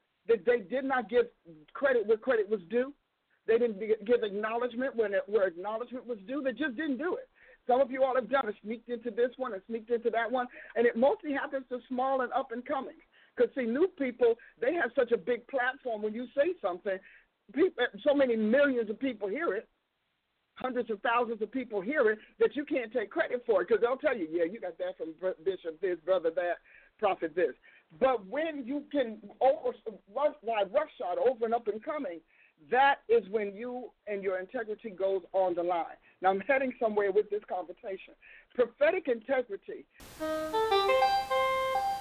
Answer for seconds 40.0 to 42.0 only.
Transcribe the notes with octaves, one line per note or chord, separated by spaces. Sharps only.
D#4
A4
G4
C5
G5
C5
G5